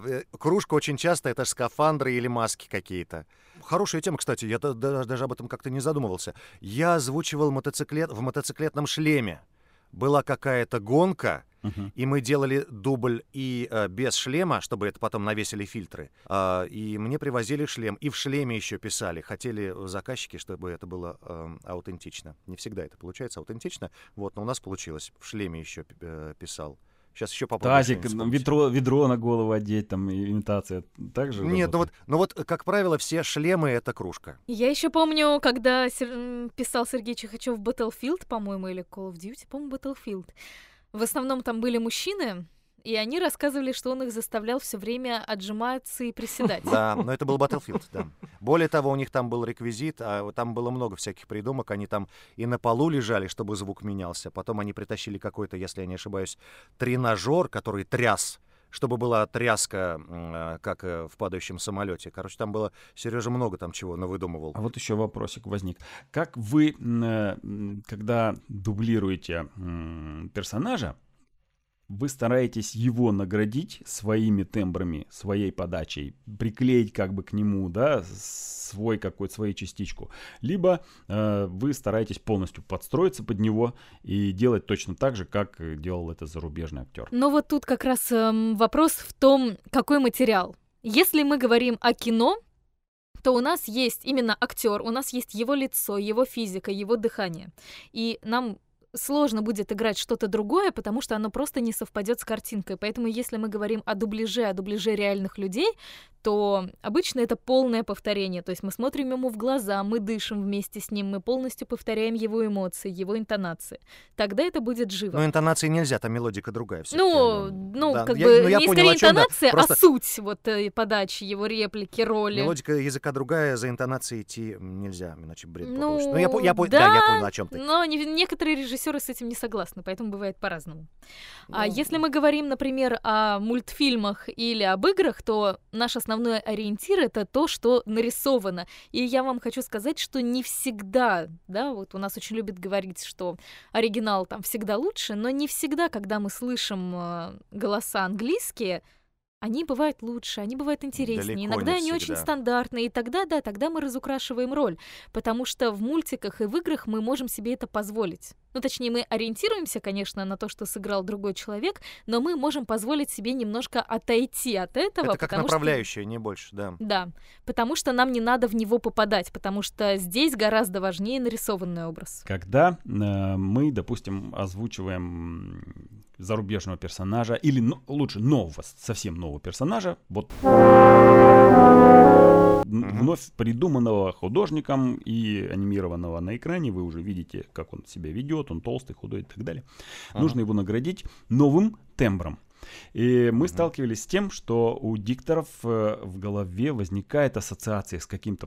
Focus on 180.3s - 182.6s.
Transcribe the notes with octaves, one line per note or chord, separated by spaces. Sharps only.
A#2 G3 C4
G#2 F3 B3
C#4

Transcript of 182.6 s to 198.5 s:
Мгм. вновь придуманного художником и анимированного на экране, вы уже видите, как он себя ведет, он толстый, худой и так далее. Ага. Нужно его наградить новым тембром. И мы сталкивались с тем, что у дикторов э, в голове возникает ассоциация с каким-то